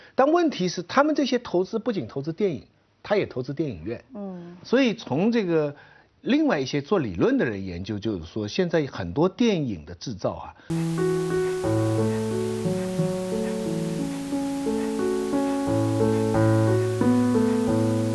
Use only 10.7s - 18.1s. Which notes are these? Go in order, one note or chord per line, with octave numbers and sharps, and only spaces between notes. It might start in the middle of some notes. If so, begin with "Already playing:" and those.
Already playing: E3
F#4
F#4
A2
A3
F#4
F#3
F#3
A3
E3
C#4
C#4
A3
F#4
C#4
A2
A3
A2
F#4
B3
A3
A2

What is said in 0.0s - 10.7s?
但问题是，他们这些投资不仅投资电影，他也投资电影院。嗯。所以从这个另外一些做理论的人研究，就是说现在很多电影的制造啊，